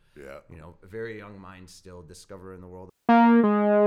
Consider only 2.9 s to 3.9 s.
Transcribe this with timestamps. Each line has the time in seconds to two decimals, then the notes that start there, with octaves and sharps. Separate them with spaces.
3.09 A#3
3.44 G#3